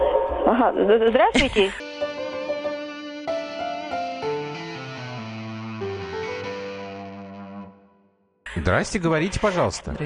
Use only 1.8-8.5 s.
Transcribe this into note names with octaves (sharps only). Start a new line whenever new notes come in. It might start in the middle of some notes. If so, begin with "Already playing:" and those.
Already playing: D4 B4
D5
C5
C5
D5
D5
D4 E5
F5
C4 F5
D3 A4
E3
C3
B2
A2
G2 G4
F2 G4
A4
G2 B4
G2 B4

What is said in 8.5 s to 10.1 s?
Здрасте, говорите, пожалуйста.